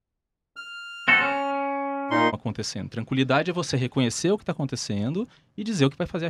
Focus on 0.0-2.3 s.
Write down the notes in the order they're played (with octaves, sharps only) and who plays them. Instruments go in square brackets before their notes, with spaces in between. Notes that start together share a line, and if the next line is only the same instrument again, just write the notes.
[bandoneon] F6
[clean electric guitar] C4 F#4 A4
C#4
[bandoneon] A#2 D#4 C6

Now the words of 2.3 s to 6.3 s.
acontecendo. Tranquilidade é você reconhecer o que está acontecendo e dizer o que vai fazer a